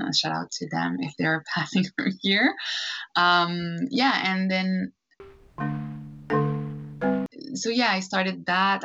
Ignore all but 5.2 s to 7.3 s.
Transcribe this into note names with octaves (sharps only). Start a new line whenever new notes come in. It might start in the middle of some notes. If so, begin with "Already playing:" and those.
Already playing: G4
D3 A3 D4
D3 A3 D4 A4
G3 C4 B4